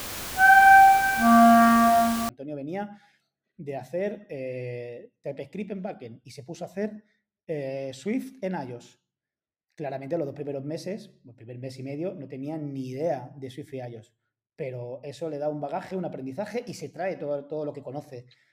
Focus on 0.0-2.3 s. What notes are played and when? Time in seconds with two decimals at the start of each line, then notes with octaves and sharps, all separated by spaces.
0.39 G5
1.17 A#3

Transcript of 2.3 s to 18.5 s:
Antonio venía de hacer eh, TypeScript en backend y se puso a hacer eh, Swift en iOS. Claramente los dos primeros meses, el primer mes y medio, no tenía ni idea de Swift y iOS, pero eso le da un bagaje, un aprendizaje y se trae todo, todo lo que conoce